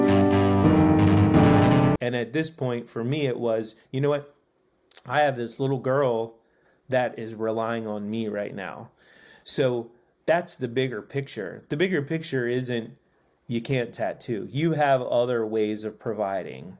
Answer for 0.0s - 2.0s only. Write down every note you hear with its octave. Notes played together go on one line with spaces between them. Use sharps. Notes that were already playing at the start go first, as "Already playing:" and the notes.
Already playing: B2 G3 D4
G2
G2
G1 F2 D#3
G#2
G2
G#2
F1 F2 G#2 D3 G#3 D4
B2
G#2
B2
C3